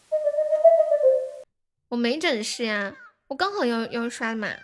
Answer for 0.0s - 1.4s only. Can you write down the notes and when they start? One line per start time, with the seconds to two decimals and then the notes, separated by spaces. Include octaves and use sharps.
0.11 D#5
0.23 D5
0.36 D#5
0.50 D#5
0.63 E5
0.77 D#5
0.90 D5
1.02 C5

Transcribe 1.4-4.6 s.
我没整事呀，我刚好要要刷嘛，